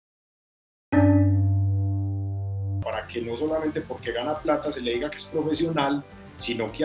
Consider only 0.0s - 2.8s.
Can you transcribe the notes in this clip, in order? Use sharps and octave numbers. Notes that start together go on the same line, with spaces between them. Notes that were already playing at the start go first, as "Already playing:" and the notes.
G2 C#4 D4 D5